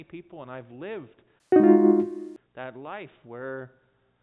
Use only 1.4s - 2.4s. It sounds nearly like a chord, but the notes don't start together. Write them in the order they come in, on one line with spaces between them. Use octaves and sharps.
F#4 D#4 G#3 F4